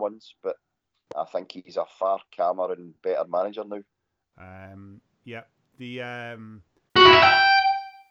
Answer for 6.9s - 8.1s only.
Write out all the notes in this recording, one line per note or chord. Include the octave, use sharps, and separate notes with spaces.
F#4
E4
E5
G5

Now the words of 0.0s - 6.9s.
ones. But I think he's a far calmer and better manager now. Um, yeah. The um,